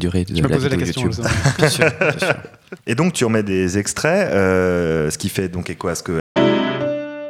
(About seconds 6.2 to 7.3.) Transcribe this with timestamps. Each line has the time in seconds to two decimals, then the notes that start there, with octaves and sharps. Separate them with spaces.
6.36 C3 F#3 G#3 D4 E4
6.81 D4